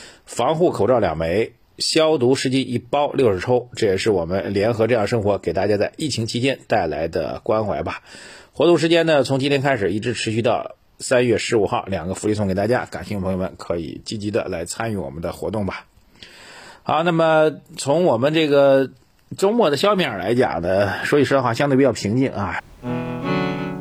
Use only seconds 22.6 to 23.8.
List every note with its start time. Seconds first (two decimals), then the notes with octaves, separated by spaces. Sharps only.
22.83 B2 E3
23.21 D3 F#3 C#4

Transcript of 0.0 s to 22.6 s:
防护口罩两枚，消毒湿巾一包，六十抽，这也是我们联合这样生活给大家在疫情期间带来的关怀吧。活动时间呢，从今天开始一直持续到三月十五号，两个福利送给大家，感兴趣朋友们可以积极的来参与我们的活动吧。好，那么从我们这个周末的消息面来讲呢，说句实在话，相对比较平静啊。